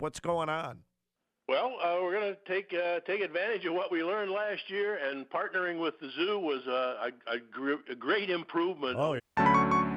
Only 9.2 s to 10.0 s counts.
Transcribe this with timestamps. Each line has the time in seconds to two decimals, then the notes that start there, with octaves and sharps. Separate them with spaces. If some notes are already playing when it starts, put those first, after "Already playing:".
9.37 D2 D3 F#3 A3 C#4 A5
9.46 B5
9.54 C#6
9.71 C#6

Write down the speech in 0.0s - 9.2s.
What's going on? Well, uh, we're going to take uh, take advantage of what we learned last year, and partnering with the zoo was uh, a, a, gr- a great improvement Oh, over